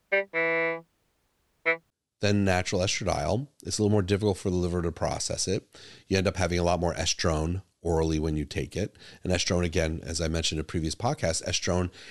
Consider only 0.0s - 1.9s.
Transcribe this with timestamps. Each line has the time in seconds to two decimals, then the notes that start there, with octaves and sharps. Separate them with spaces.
0.12 G3
0.34 E3
1.66 E3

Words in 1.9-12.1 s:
than natural estradiol. It's a little more difficult for the liver to process it. You end up having a lot more estrone orally when you take it. And estrone, again, as I mentioned in a previous podcast, estrone